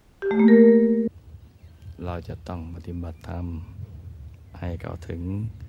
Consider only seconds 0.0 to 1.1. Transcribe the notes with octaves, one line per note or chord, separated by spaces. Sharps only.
G4
A3
A#3
A#4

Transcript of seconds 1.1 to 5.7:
เราจะต้องปฏิบัติธรรมให้เข้าถึง